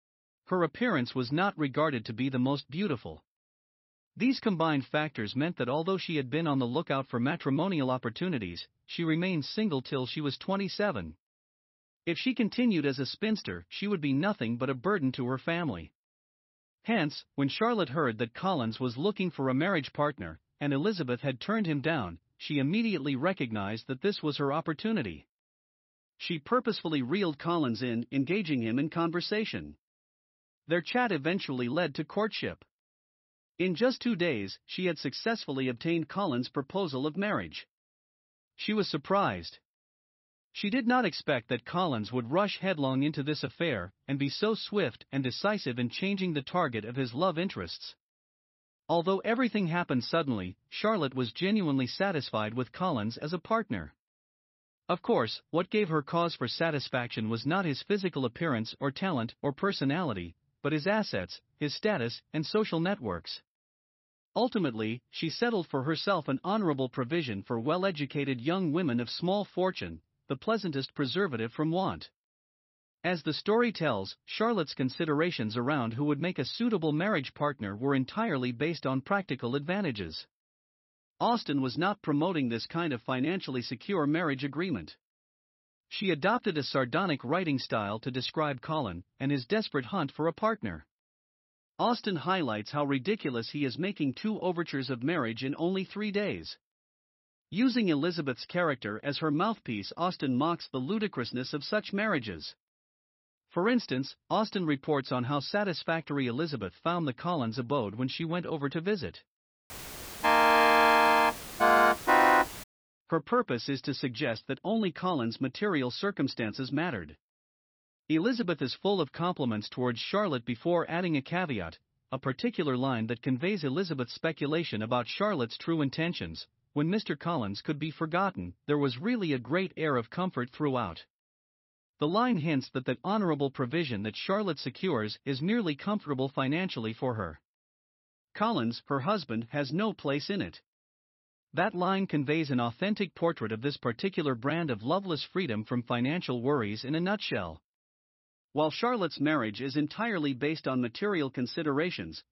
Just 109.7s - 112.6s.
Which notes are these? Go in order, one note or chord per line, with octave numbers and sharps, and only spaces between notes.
A#3 D#4 A#4 G#5 A5 C6
G#3 A#3 F4 F#5
C4 D#4 F4 F#4 B4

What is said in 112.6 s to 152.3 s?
Her purpose is to suggest that only Collins' material circumstances mattered. Elizabeth is full of compliments towards Charlotte before adding a caveat a particular line that conveys Elizabeth's speculation about Charlotte's true intentions. When Mr. Collins could be forgotten, there was really a great air of comfort throughout. The line hints that the honorable provision that Charlotte secures is merely comfortable financially for her. Collins, her husband, has no place in it. That line conveys an authentic portrait of this particular brand of loveless freedom from financial worries in a nutshell. While Charlotte's marriage is entirely based on material considerations,